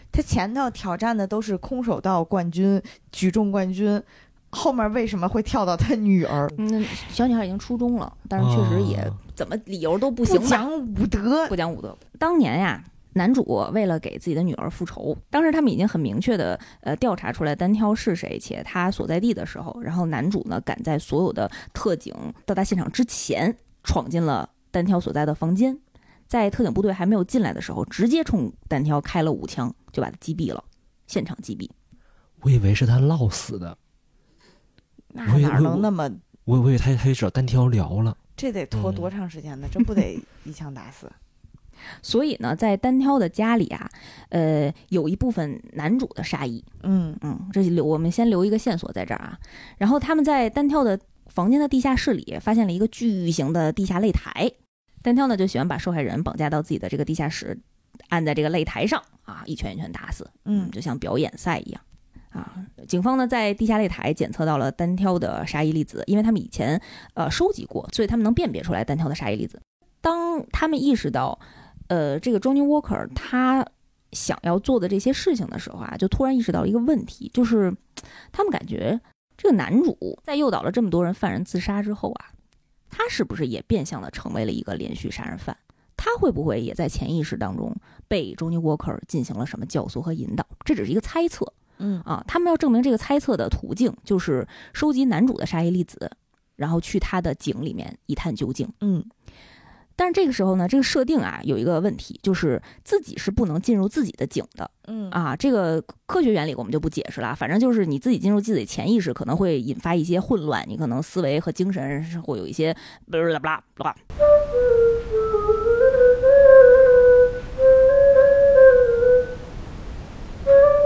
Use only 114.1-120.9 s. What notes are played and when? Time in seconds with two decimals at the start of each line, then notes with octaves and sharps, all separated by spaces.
114.20 D5
114.53 B4
114.69 A#4
115.11 A4
115.33 G#4
115.48 A4
115.65 A#4
115.81 C5
115.92 C5
115.98 B4
116.22 C5
116.29 C#5
116.45 C5
116.61 B4
116.74 C5
116.86 B4
117.58 C5
117.89 C#5
118.14 C5
118.21 C#5
118.54 C5
118.70 B4
118.86 A#4
119.02 B4
120.47 C#5
120.63 D5